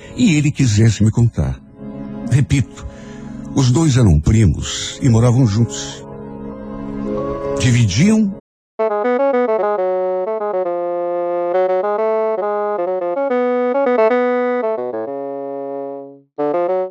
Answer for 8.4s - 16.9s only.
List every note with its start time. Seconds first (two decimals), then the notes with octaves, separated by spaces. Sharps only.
8.79 A3
8.90 G#3
9.04 B3
9.19 C#4
9.33 B3
9.48 A3
9.58 F#3
9.63 G#3
9.78 F#3
10.27 A3
10.40 G#3
10.53 F#3
10.65 F3
11.54 F#3
11.68 F#3
11.83 G#3
11.98 A3
12.37 F#3
12.42 G#3
12.78 F3
12.87 F#3
13.01 F3
13.16 C#4
13.30 B3
13.74 C#4
13.86 B3
13.98 A3
14.10 B3
14.62 A3
14.77 B2
14.93 A2
15.07 C#3
16.39 D3
16.53 F3
16.68 F#3